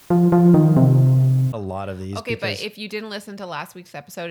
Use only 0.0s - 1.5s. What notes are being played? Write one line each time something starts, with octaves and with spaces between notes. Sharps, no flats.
F3
F3
D#3
C3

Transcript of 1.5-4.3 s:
a lot of these. Okay, but if you didn't listen to last week's episode,